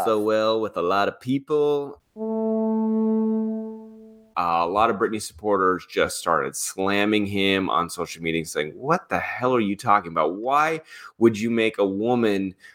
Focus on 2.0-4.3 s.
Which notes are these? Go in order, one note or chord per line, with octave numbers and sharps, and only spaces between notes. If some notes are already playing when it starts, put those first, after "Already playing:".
A3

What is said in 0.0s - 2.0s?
so well with a lot of people.